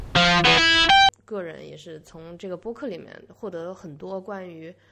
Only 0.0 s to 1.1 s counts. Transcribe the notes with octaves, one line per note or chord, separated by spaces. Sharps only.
F3
E3 B3
E4
G5